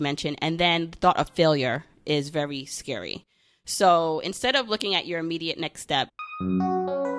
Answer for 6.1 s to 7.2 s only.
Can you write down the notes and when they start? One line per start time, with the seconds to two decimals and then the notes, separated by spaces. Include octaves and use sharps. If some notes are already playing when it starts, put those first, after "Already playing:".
6.19 D#6
6.41 F#2
6.60 F#4
6.88 C#4
7.05 B4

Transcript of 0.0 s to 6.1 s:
mentioned, and then the thought of failure is very scary. So instead of looking at your immediate next step,